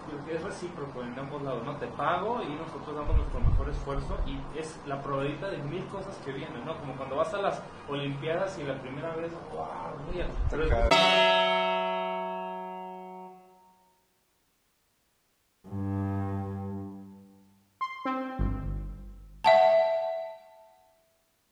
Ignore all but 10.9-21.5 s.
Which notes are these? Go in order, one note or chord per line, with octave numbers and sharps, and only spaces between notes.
F#3 E5
G2
C6
C4
G1
E5 F#5 A5